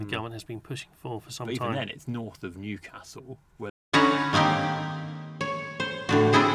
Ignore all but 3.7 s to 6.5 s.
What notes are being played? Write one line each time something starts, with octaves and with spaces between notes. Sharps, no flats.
D3 C#4 D#4 B4 C#5 A#5
D#3 A#3 C4 D#4 G4
C#5
C5
A2 D3 F#4
C4 D4 E4 G#4 C5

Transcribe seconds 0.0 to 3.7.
government has been pushing for for some but even then, it's north of Newcastle where